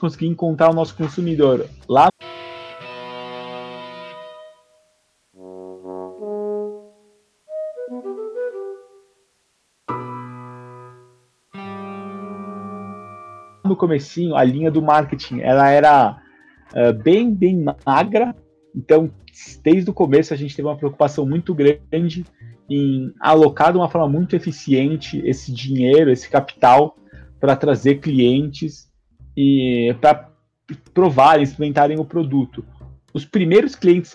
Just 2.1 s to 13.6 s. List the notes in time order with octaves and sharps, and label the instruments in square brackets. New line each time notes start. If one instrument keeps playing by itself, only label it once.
[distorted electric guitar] C#4 A4 [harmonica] F4 E5 [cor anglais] B4
[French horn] B2 [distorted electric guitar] F3 A5 [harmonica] D#5
[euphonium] F#2
F#2
G#3
[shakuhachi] D#5
B4
B3
G4
A4
B4
G4
[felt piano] B2 B5 D6 E6
[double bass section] G#2 G#3 [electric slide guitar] G3 G4 [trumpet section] F4 D#5 D6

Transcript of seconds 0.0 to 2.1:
conseguia encontrar o nosso consumidor. Lá